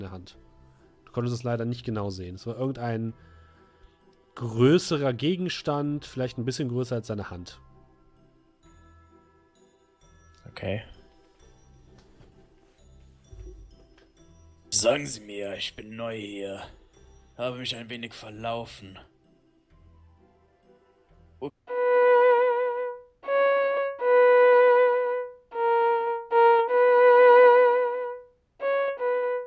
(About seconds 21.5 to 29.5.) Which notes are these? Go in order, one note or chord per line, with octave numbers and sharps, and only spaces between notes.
B4
C#5
B4
A#4
A#4
B4
C#5
B4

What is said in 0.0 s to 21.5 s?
der Hand. Du konntest es leider nicht genau sehen. Es war irgendein größerer Gegenstand, vielleicht ein bisschen größer als seine Hand. Okay. Sagen Sie mir, ich bin neu hier. Habe mich ein wenig verlaufen. Wo